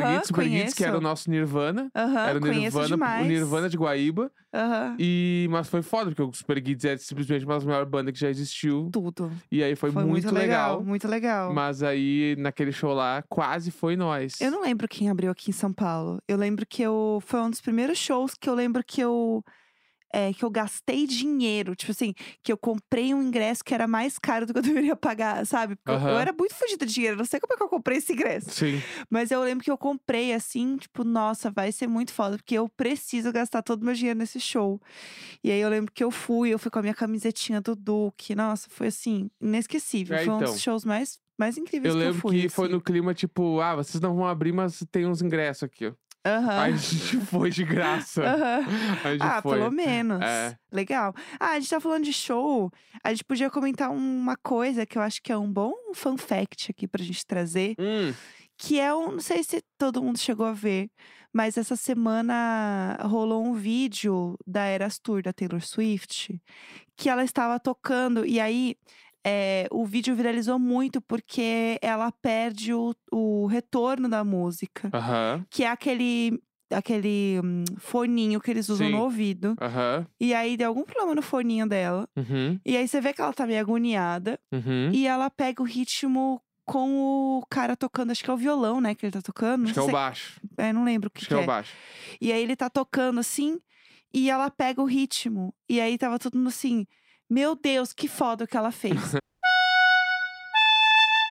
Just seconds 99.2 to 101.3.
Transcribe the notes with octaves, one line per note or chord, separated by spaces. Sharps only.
F#5
A5